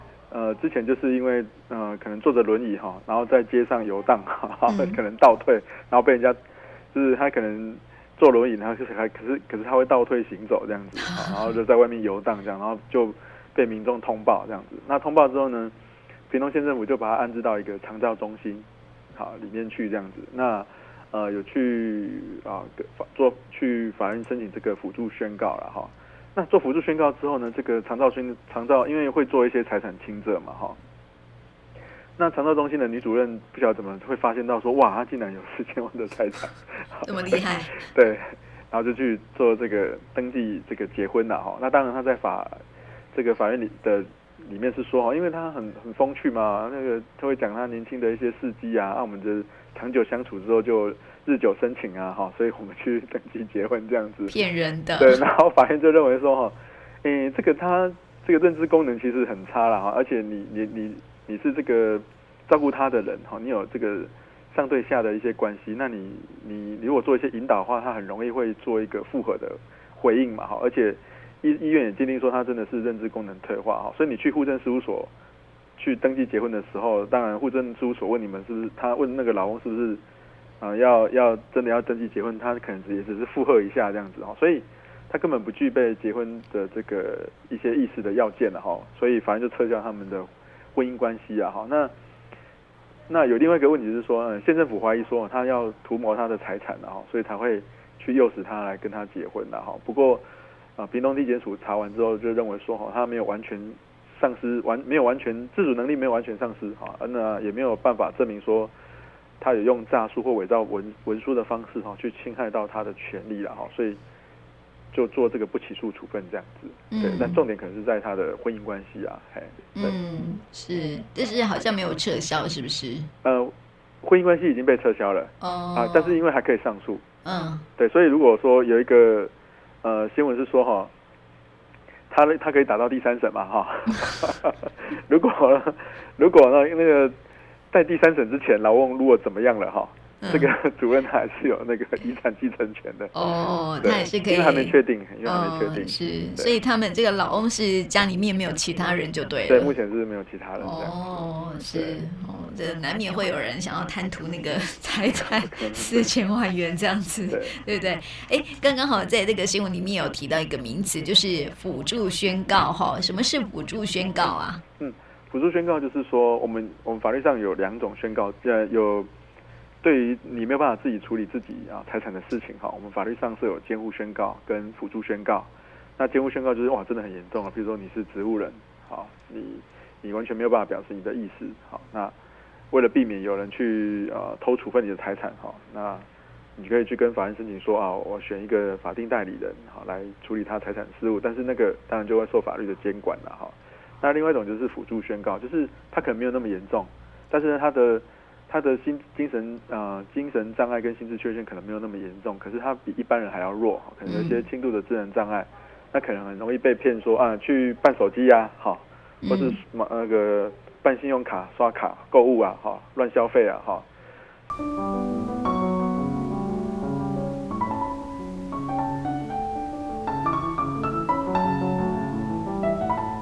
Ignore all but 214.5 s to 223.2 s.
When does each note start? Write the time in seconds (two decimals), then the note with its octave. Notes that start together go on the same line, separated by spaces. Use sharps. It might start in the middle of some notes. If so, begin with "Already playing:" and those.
Already playing: D6
214.59 D4
214.77 G3
214.94 B3
215.11 A2
215.28 B3
215.45 F#3 C#6
215.62 F#3
215.80 B3
215.97 C#3
216.14 D2
216.30 G3
216.48 D2
216.65 G3
216.82 C#3
216.99 G3
217.16 C#4
217.33 G3
217.50 A2 C#6
217.61 B5
217.67 C#4 A5
217.81 C#4 B5
218.01 C#4
218.19 F#3
218.36 C#4
218.52 C#3 C#6
218.69 C#4 G5
218.79 A5
218.87 C#3
219.05 D4 F#5
219.22 A3
219.30 G5
219.38 A3
219.55 D4
219.73 D4
219.89 A3
220.07 C#3 A5
220.24 E3 D6
220.33 C#6
220.42 E3
220.58 C#3 D6
220.75 A3
220.83 E6
220.92 E3
221.09 C#4 B5
221.27 F#3
221.35 A5
221.44 C#3
221.61 F#3
221.78 D2
221.94 C#3
222.13 A2
222.30 E3
222.46 G3
222.63 E3 E5
222.81 A2 F#5
222.90 B5
222.97 A2 A5